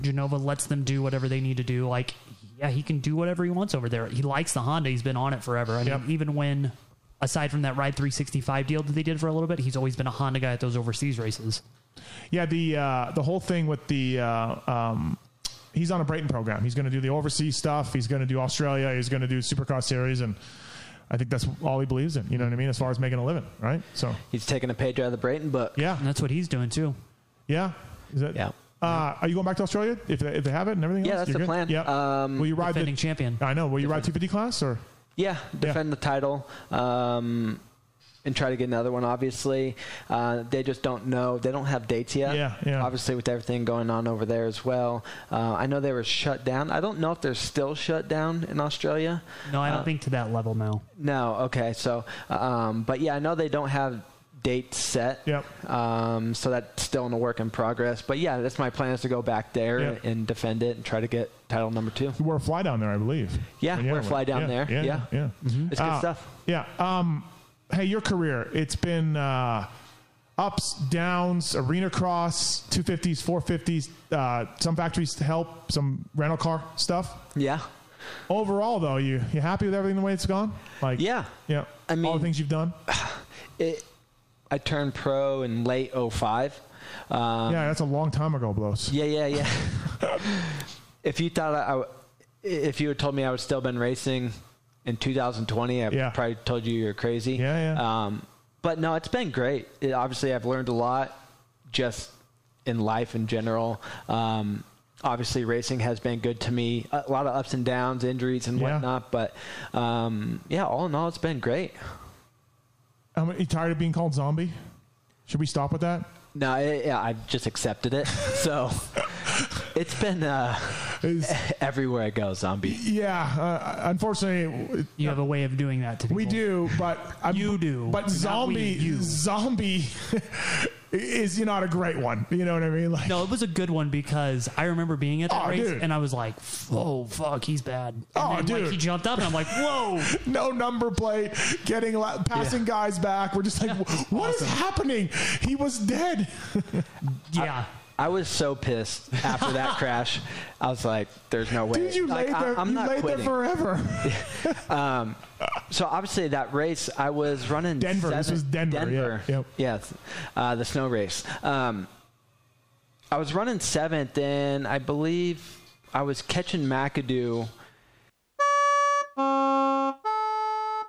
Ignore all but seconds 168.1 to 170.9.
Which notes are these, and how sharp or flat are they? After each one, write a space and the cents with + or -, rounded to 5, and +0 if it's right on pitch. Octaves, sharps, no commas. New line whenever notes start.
D5 -45
C#4 -40
A4 -25